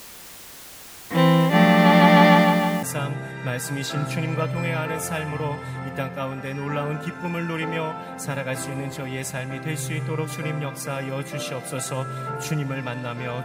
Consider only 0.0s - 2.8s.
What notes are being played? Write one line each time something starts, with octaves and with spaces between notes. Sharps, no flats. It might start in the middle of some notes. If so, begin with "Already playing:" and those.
E3 C4
F3 F#3 A3 D4 G4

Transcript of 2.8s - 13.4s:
삶 말씀이신 주님과 동행하는 삶으로 이땅 가운데 놀라운 기쁨을 누리며 살아갈 수 있는 저희의 삶이 될수 있도록 주님 역사하여 주시옵소서. 주님을 만나며